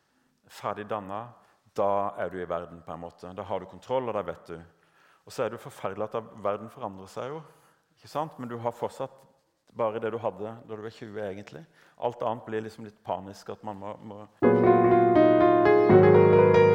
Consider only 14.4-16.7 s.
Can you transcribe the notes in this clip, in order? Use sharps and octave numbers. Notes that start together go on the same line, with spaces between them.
A#2 F#3 B3 G#4
F#4
F4
F#4
F4
D#4
F4
G#4
G#2 D#3 F#3 F#4
G#4
A#4
A#4
B4
A#4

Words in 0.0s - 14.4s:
Ferdig danna. Da er du i verden, på en måte. Da har du kontroll, og da vet du. Og så er det forferdelig at verden forandrer seg jo. ikke sant? Men du har fortsatt bare det du hadde da du var 20, egentlig. Alt annet blir liksom litt panisk, at man, må, må,